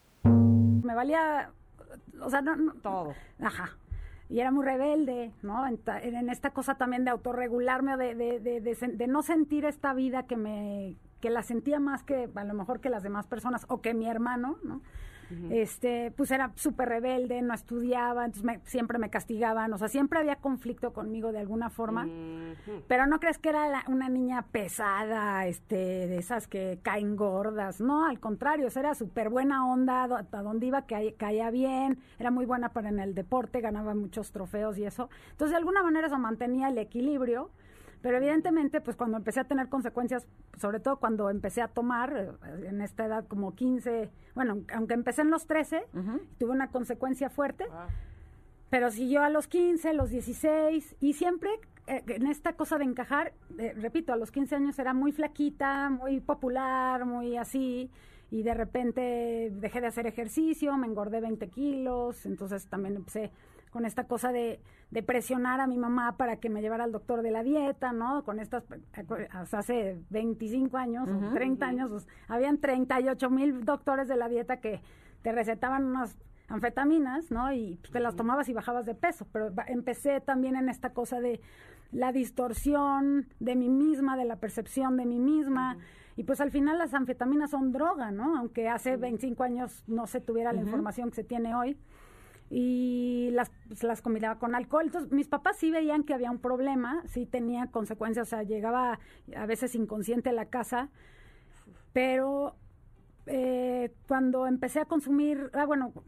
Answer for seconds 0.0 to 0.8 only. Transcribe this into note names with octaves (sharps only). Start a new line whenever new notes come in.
G#2 A#3